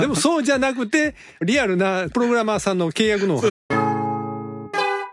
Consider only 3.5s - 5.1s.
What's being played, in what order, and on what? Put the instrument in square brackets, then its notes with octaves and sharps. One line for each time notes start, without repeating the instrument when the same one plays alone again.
[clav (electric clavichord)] A2 C#3 [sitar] G#4
[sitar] G4 B4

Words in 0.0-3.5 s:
でもそうじゃなくて、リアルなプログラマーさんの契約のお話。